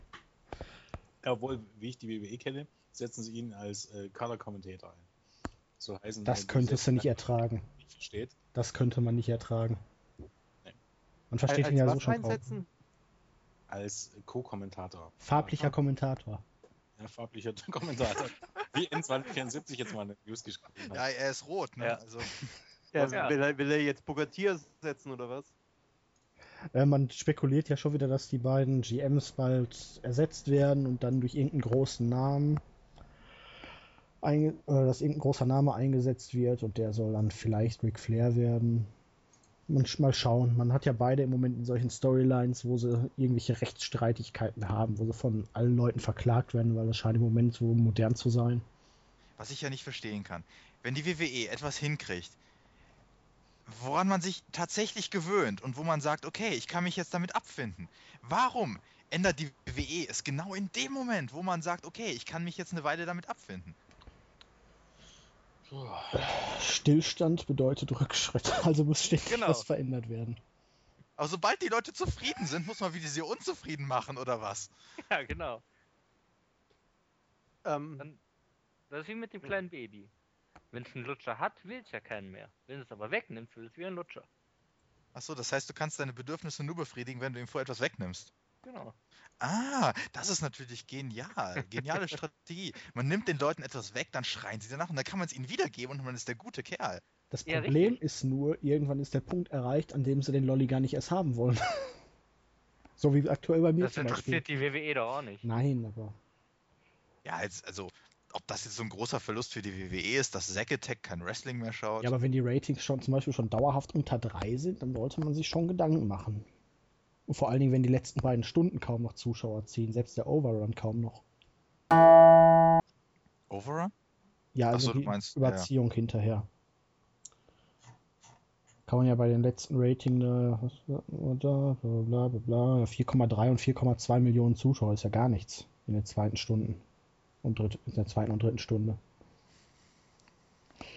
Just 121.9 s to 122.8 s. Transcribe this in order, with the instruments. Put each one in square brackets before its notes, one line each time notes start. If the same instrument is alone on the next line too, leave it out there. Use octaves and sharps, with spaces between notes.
[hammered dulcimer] E3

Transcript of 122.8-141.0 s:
Overrun? Ja, also so, die meinst, ja, ja. Überziehung hinterher. Kann man ja bei den letzten Rating, äh, was war da, bla bla bla, ja, 4,3 und 4,2 Millionen Zuschauer ist ja gar nichts in den zweiten Stunden. Und dritt, in der zweiten und dritten Stunde.